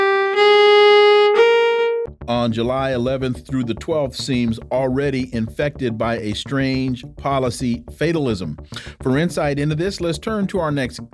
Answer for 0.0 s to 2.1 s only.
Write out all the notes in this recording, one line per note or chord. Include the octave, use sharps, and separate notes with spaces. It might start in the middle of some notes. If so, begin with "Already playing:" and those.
Already playing: G4
G#4
A#4